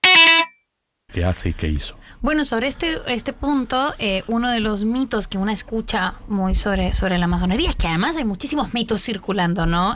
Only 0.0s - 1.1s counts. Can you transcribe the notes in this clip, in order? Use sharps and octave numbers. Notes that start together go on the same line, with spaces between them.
F#4
E4
E4